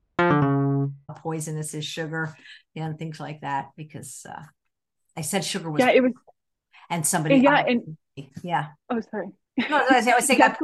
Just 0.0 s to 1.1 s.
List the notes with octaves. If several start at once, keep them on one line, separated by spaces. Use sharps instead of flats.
F3
D3
C#3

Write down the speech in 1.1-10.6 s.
poisonous is sugar and things like that because uh, I said sugar was. Yeah, it was. And somebody. Yeah, and yeah. Oh, sorry no, I was saying I